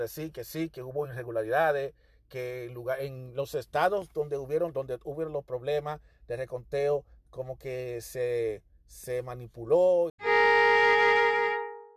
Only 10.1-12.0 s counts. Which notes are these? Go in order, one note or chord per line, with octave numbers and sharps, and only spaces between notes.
G#4 A#4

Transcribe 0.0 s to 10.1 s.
decir que sí, que hubo irregularidades, que en, lugar, en los estados donde hubieron, donde hubieron los problemas de reconteo, como que se, se manipuló